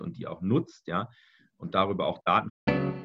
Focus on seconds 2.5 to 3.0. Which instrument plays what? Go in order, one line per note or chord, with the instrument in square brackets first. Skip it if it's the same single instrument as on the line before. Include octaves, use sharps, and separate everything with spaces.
[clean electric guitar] C#2 C#3 F#3 B3 D4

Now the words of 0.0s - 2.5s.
und die auch nutzt, ja, und darüber auch Daten